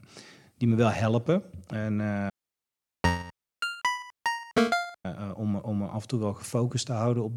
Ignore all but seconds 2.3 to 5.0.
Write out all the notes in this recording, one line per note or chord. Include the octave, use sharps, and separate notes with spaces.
F2 A#5
F6
B5
A#5
A3 A#3
F5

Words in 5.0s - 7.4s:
om, om me af en toe wel gefocust te houden op